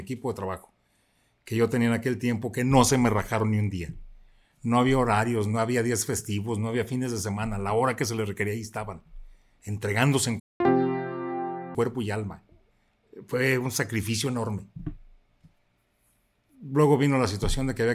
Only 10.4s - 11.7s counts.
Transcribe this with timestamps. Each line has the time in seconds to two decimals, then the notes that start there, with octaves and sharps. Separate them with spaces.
10.60 F4
10.65 C3 F3 C4 G4